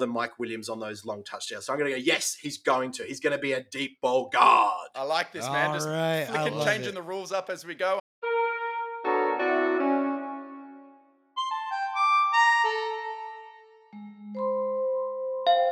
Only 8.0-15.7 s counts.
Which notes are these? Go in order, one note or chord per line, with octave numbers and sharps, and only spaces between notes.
A#4
B3 D4 F#4 A4 A#4 C#5
C4 E4 F#4 D5 E5 F#5
C#4
C6
A5
G5
D6
A#5
A4
G#3
C5 B5 C6
C5 F5 G5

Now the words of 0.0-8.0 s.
than Mike Williams on those long touchdowns. So I'm going to go. Yes, he's going to. He's going to be a deep ball guard. I like this, man. All Just right, I flicking, changing it. the rules up as we go.